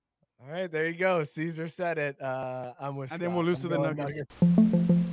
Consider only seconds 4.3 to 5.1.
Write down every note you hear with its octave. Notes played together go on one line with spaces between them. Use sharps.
F3
A3
F3
F3